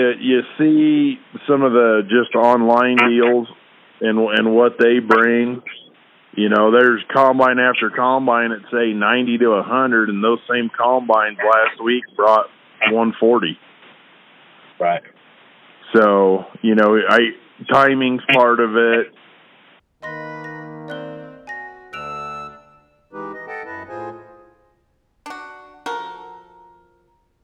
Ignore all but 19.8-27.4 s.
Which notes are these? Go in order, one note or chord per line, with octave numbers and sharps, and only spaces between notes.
D#3 A#3 B4 D#5 C6 A#6
A#6
C4 D5 F#6 G7
F#4 G#5 A#6
D2 D4 E6 F#6 D7 F7
E3 G#3 D#4 G4 B4
D#5
A4 D#5 F#5 G5 A5
F#2 E4 B4 D#5 A5
A2 F4 G#4 C5 G#5
D4 F#4
F3 F#4 A4 A#4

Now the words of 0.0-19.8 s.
you see some of the just online deals and and what they bring. You know, there's combine after combine at say ninety to a hundred, and those same combines last week brought one forty. Right. So, you know, I timing's part of it.